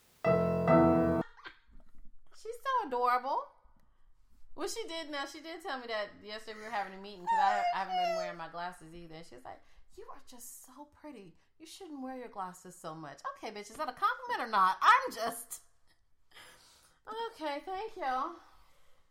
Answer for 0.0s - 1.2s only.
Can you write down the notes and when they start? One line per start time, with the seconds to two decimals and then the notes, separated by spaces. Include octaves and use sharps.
0.24 F1 E5
0.68 E2 E3 E5